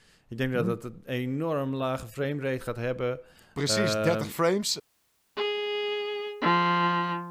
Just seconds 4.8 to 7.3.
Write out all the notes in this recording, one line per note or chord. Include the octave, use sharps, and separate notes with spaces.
G#4
F3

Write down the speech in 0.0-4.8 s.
Ik denk dat hm. het een enorm lage framerate gaat hebben. Precies, 30 eh, frames.